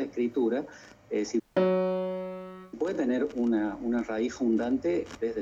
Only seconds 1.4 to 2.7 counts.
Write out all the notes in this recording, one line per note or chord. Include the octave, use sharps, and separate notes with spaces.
F#3